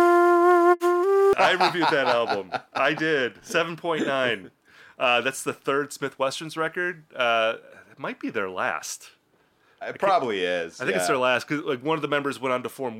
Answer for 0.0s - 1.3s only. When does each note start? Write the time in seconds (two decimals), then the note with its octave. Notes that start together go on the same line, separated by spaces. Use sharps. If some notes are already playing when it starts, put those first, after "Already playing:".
Already playing: F4
0.81 F4
1.04 G4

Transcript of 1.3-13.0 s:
I reviewed that album. I did. 7.9. Uh, that's the third Smith Westerns record. Uh, it might be their last. It probably is. I think it's their last because like one of the members went on to form